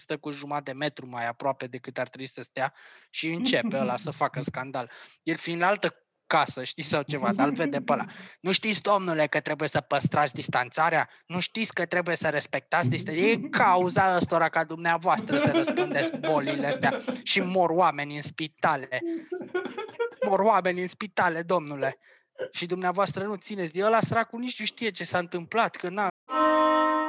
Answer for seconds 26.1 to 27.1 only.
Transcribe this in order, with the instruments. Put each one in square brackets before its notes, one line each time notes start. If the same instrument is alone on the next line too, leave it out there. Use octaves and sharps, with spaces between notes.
[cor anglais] C4 [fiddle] D#4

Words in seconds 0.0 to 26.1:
stă cu jumătate de metru mai aproape decât ar trebui să stea și începe ăla să facă scandal. El fiind în altă casă, știi, sau ceva, dar îl vede pe ăla. Nu știți, domnule, că trebuie să păstrați distanțarea? Nu știți că trebuie să respectați distanțarea? E cauza ăstora ca dumneavoastră să răspundeți bolile astea și mor oameni în spitale. Mor oameni în spitale, domnule. Și dumneavoastră nu țineți de ăla săracul nici nu știe ce s-a întâmplat, că n-a,